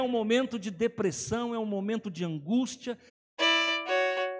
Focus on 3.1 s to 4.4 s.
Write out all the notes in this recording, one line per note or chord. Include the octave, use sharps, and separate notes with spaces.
E4 D5
F#4 C#5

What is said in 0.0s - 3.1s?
é um momento de depressão, é um momento de angústia,